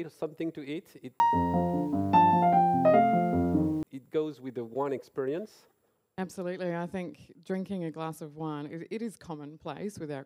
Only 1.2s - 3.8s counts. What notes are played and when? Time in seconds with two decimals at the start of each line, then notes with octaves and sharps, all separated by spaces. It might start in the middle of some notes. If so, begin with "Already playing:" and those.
Already playing: A#5
1.33 F2
1.53 F3
1.73 D3
1.92 G2
2.13 F3 A5
2.33 F3
2.42 F5
2.52 F3 G5
2.73 C3
2.85 D#5
2.93 A3 F5
3.13 F3
3.33 F2
3.54 D#3